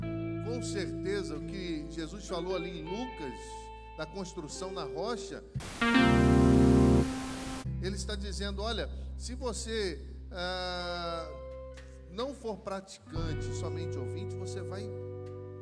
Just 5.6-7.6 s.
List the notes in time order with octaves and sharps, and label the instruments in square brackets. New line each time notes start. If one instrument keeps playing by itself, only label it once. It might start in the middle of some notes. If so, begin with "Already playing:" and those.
[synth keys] A#3
[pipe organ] D2 C3 G3 A#3 F4 [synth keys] C4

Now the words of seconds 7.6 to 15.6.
ele está dizendo: olha, se você é, não for praticante, somente ouvinte, você vai